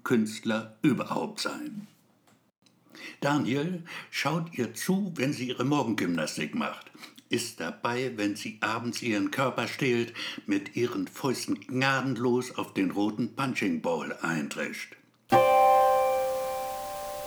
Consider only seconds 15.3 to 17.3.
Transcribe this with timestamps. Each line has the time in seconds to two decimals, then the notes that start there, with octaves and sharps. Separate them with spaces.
15.32 C5 D5 G5